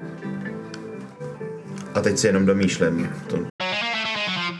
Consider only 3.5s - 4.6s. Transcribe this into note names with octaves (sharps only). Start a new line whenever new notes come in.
F#3
G#3
A#3
A3
A3
G#3
F#3
F3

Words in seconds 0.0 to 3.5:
A teď si jenom domýšlím, to